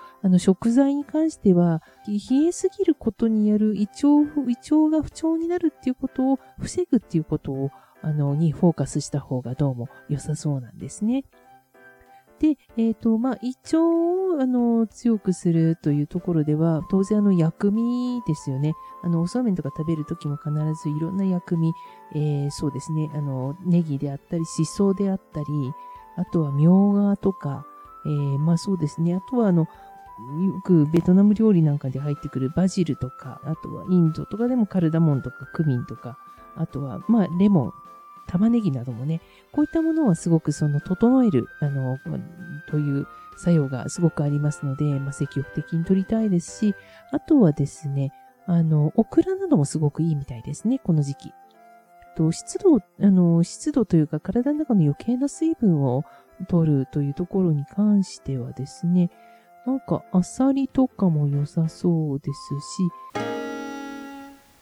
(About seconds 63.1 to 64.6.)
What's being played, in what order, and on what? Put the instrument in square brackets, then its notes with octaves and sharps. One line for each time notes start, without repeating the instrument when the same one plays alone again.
[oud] A#3 D#4 [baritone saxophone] C#4 [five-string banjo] G#4